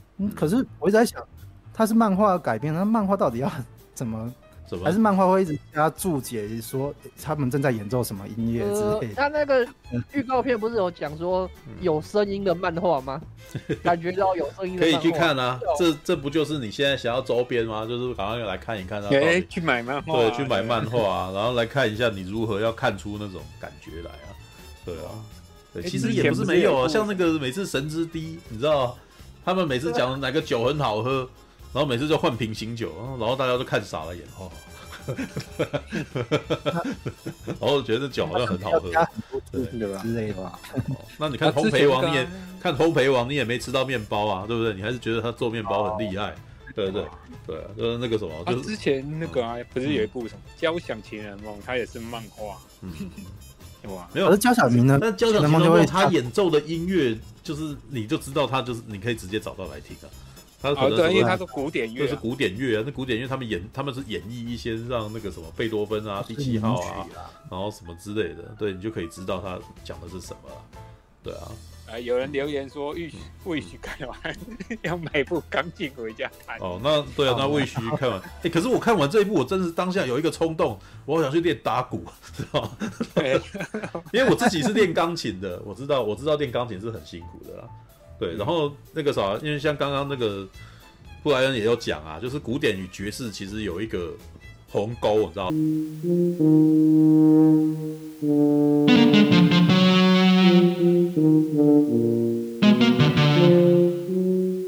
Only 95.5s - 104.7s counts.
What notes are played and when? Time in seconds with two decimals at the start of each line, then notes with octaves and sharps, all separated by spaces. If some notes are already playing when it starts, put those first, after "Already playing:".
Already playing: D#3
96.04 F3
96.40 D#3
98.23 D3
98.89 B3
98.97 A#3
99.14 G#3
99.32 F3
99.52 F3
99.70 F#3
100.43 F3
100.79 F3
101.16 D#3
101.53 D3
101.89 A#2
102.63 B2 G#3
102.81 A#3
103.00 D3
103.17 D3
103.36 F3
104.08 F#3